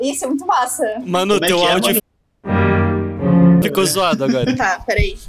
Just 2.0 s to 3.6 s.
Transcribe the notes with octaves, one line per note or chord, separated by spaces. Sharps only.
F#2 D#3 G3 A#3
D2 C#3 F3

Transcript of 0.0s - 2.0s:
Isso é muito massa. Mano, Como é teu é, áudio mano?